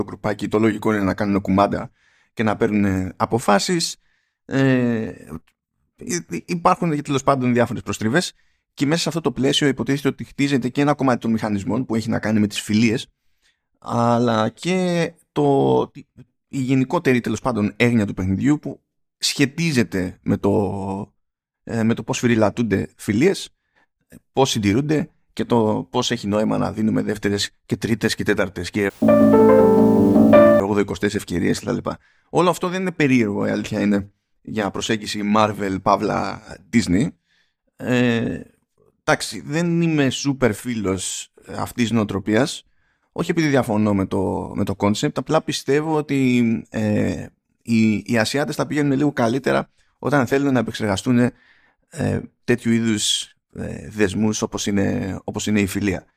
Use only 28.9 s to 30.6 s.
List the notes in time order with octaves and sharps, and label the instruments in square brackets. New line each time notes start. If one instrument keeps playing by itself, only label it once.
[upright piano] A1
[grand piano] D5
[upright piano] A1
[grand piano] A4
[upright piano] A1
[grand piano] C5
[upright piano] G3 [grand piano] A4
[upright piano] A1
G2
A1
[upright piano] E4 [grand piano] D5